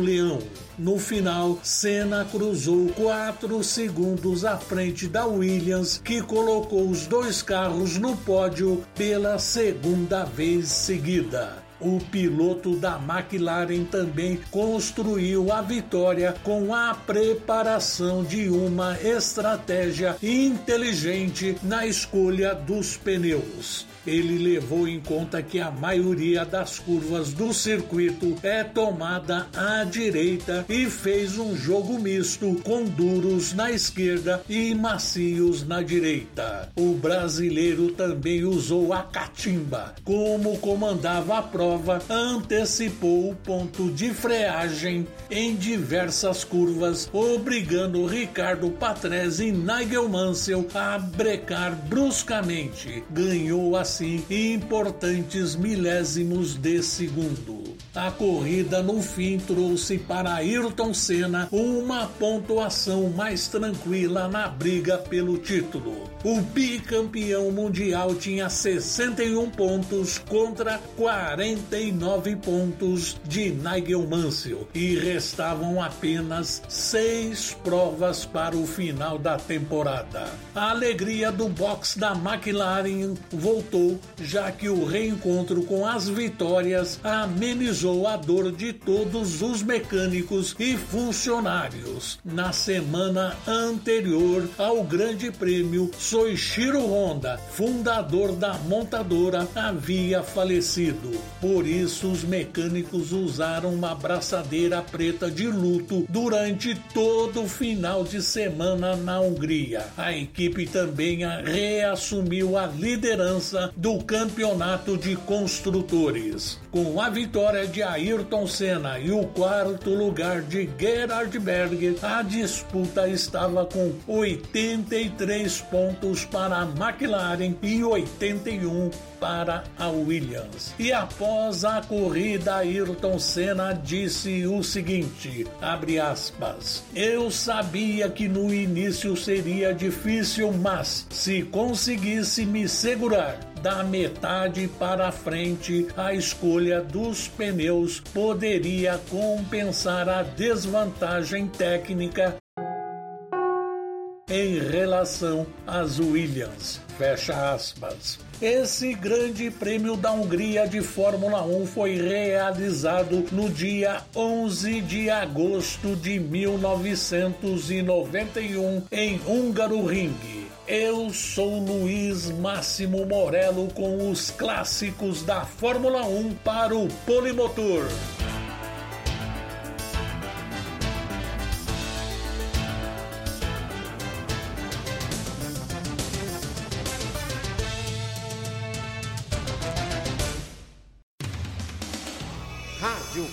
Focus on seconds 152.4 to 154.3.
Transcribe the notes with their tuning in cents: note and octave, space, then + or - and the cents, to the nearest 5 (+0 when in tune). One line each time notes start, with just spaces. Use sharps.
F3 +0 G#4 -15 F#5 -10
F#4 -25 G5 +15